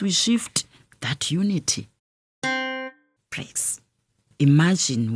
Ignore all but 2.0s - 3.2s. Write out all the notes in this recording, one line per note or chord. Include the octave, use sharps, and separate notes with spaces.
C4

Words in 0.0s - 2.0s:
we shift, that unity